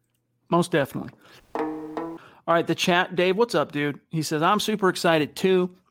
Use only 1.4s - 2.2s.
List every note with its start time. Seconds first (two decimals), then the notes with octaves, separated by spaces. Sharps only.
1.55 E3
1.59 D#3
1.97 E3